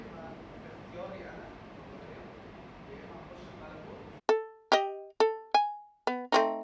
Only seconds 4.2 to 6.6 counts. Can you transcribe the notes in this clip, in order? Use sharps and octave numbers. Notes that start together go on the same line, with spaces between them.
A4
G4 D#5
A4
G#5
B3
A3 C4 D#4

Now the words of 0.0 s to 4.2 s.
اما باختياري أنا حرية، يا اما اخش الملكوت